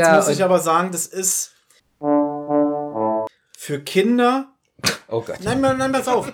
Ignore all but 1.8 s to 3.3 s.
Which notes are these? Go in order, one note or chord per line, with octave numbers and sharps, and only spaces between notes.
D3
D3
A2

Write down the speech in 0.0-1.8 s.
Jetzt muss ich aber sagen, das ist